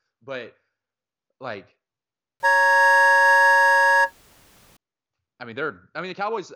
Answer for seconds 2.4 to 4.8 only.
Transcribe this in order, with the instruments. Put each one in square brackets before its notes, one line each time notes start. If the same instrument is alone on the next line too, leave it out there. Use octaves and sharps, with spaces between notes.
[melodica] C#5 A#5